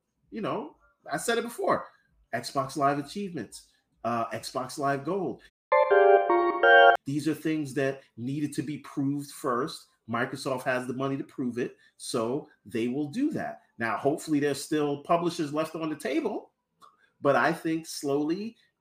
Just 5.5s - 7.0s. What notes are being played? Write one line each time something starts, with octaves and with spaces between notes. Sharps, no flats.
C5 D5 A5 C6
G4 G#4 D5 F5 G5
F4 A#5 C#6
A#4 C#5 F5 G5 F6 G6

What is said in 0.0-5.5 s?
You know, I said it before. Xbox Live achievements, uh, Xbox Live Gold.